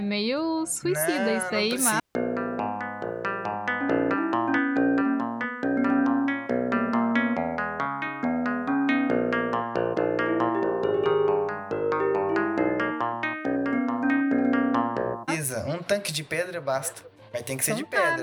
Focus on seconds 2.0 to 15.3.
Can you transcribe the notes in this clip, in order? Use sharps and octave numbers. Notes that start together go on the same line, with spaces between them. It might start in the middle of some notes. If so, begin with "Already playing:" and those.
A#1 B3
G3
G#2
B3
A#1
G3
G#2
B3
C#4
A#1 D#4
G3
E4
A#2
C#4
B3
A#1 C#4
G3
A#3
A#2
B3
B1 C#4
B3
G3
C#4
A#2
C#4
B1 B3
G3 A#3
A#2 A#3
B3 C#4
E2
G#3
C#3
D#4
E2 B3
G#3
C#3 C#4
B3 D#4
A#1 B3
A#3
A#2
A#1
A#1 D#4
A#3
E4
A#2
G4
A#1
G#1 G#4
G4
D#3 G#4
G2
G#3
G#1 A#4
D#3
G4
G2
E4
G#3
B1 D#4
A#3
A#2
D#4
B1 C#4
A#3
B3
A#2
C#4
D#4
B1 B3
C#4
B3
A#3
A#2
B1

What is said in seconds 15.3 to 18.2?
precisa. Um tanque de pedra basta. Mas tem que ser Então de tá, pedra.